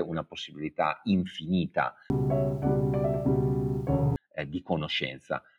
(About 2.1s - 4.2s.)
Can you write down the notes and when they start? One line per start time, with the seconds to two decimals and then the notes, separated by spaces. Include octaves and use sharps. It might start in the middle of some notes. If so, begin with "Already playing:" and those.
Already playing: C#2 B2 G3
2.30 C#5 E5
2.62 C#2 B2 G3 D5 F#5
2.94 D5
3.04 E5
3.14 D5
3.25 C#2 B2 G3
3.87 E1 D2 C#3 C#5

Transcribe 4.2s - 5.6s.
eh, di conoscenza.